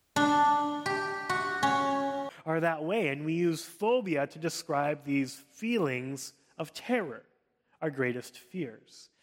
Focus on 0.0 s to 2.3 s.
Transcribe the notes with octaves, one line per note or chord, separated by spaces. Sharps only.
D4
G4
F#4
C#4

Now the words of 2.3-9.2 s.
are that way. And we use phobia to describe these feelings of terror, our greatest fears.